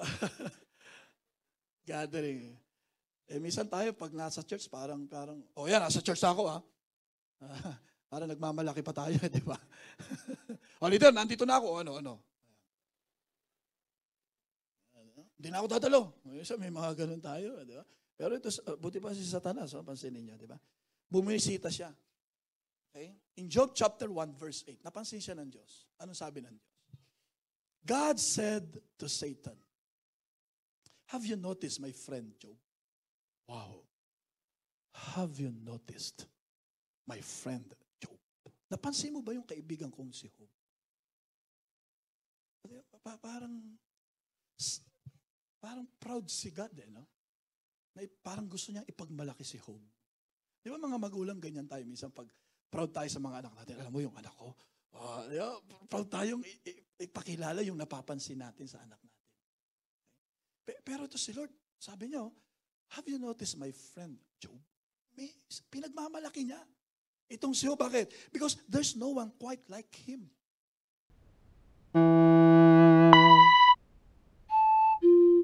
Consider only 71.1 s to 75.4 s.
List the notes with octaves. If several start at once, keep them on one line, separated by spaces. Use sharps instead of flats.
E3
B5
A5
F4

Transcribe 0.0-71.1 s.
gathering. Eh, minsan tayo, pag nasa church, parang, parang, oh yan, nasa church ako ah. Ah, parang nagmamalaki pa tayo, di ba? o leader, nandito na ako, ano, ano. Hindi na ako dadalo. May mga ganun tayo, di ba? Pero ito, buti pa si Satanas, oh, pansinin niyo, di ba? Bumisita siya. Okay? In Job chapter 1 verse 8, napansin siya ng Diyos. Anong sabi ng Diyos? God said to Satan, Have you noticed my friend Job? Wow. Have you noticed my friend Job? Napansin mo ba yung kaibigan kong si Job? Pa- parang parang proud si God eh, no? Na parang gusto niya ipagmalaki si Job. Di ba mga magulang ganyan tayo minsan pag proud tayo sa mga anak natin. Alam mo yung anak ko, uh, yeah, proud tayong ipakilala yung napapansin natin sa anak natin. Pero ito si Lord, sabi niya, oh, have you noticed my friend Job? May, pinagmamalaki niya. Itong si Job, bakit? Because there's no one quite like him.